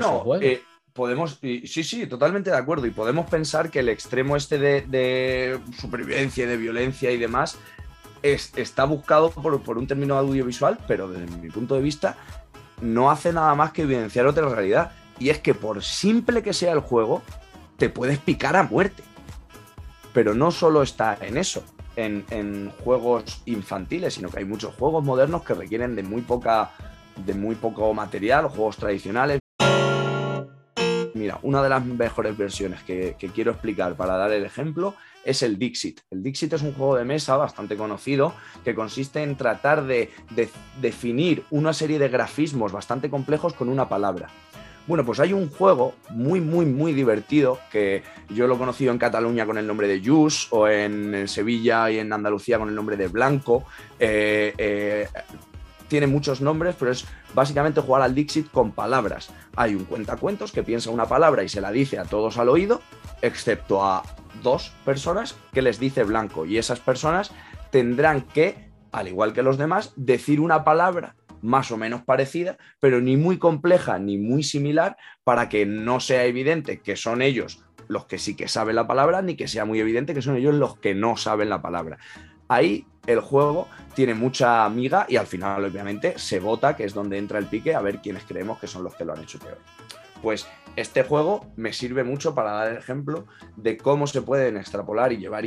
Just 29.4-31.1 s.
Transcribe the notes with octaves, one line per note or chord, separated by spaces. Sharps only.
C#3 G3 A3 C#4 F4 A#4
F3 A#3